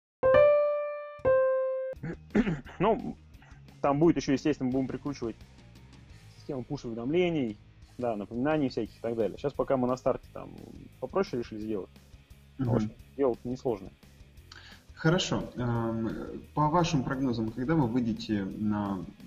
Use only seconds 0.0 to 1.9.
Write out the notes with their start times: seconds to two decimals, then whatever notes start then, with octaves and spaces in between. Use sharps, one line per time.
0.23 C5
0.34 D5
1.25 C5